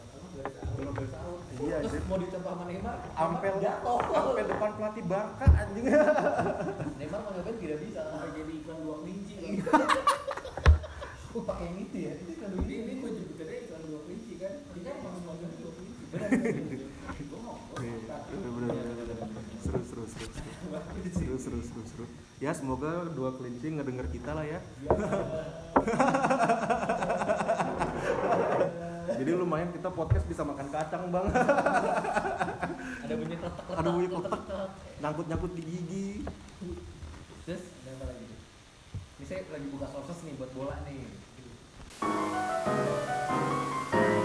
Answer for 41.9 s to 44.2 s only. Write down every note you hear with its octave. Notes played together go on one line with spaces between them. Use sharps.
G#1 G#2 E3 C#6
C6
F#5
E5
C#2 B2 G#3 D#5
D5
F#5
C#2 C3 D#3 C6
C#6
C6
A1 G#2 F3 G#3 A#5
B5